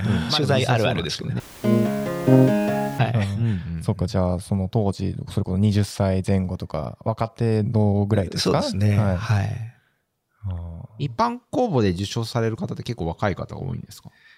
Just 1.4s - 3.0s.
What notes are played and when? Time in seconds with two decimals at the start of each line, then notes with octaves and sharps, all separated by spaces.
1.64 A#2 G#3
1.85 C#3
2.06 F3
2.27 C3 D#4
2.47 G#3
2.68 C#3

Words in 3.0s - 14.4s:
はい。うん うんそっか、じゃあ、その当時、それこそ20歳前後とか、若手のぐらいですか？そうですね。はいはい。一般公募で受賞される方って結構若い方が多いんですか？